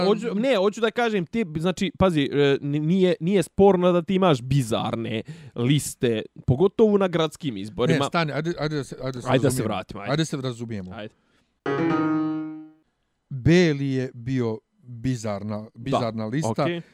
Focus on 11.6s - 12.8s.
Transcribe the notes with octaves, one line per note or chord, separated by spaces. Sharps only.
C#3
E3
D#3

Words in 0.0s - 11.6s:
hoću, ne, hoću da kažem, ti, znači, pazi, e, nije, nije sporno da ti imaš bizarne liste, pogotovo na gradskim izborima. Ne, stani, ajde, ajde da se, ajde da se, Ajde da se vratimo, ajde. Ajde da se razumijemo. Ajde.